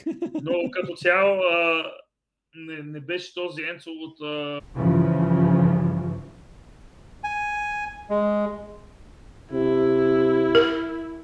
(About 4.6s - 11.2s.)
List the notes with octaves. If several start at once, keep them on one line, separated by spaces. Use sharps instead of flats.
G2 C#3 E3 F3
G#5
G#3
C3 E4
A#4